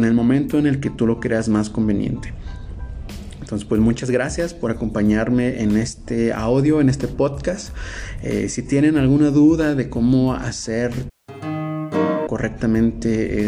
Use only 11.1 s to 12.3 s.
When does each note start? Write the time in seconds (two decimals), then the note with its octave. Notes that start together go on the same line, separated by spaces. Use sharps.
11.28 C#3
11.42 D#3
11.92 D3 E3 F#3 A#3 C#4 D#4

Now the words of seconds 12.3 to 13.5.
correctamente